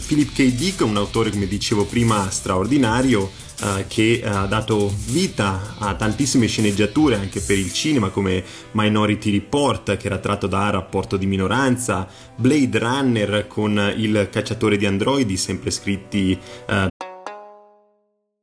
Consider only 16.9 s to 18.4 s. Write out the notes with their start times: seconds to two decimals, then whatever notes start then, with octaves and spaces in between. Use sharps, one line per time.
17.01 F#3
17.26 G#3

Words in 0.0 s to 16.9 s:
Philip K. Dick, un autore come dicevo prima straordinario, uh, che ha dato vita a tantissime sceneggiature anche per il cinema come Minority Report che era tratto da Rapporto di minoranza, Blade Runner con il cacciatore di androidi sempre scritti uh,